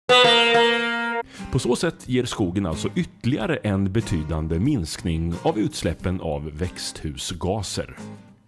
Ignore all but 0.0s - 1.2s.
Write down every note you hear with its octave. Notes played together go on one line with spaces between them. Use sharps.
B3
A#3
A#3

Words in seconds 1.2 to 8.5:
På så sätt ger skogen alltså ytterligare en betydande minskning av utsläppen av växthusgaser.